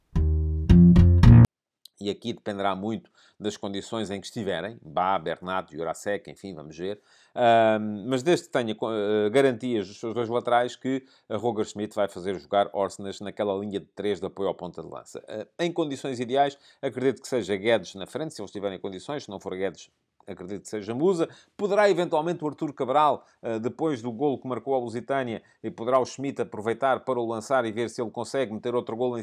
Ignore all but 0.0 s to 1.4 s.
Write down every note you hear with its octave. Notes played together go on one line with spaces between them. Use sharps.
D#2
F2
F2 F3
A#1 E2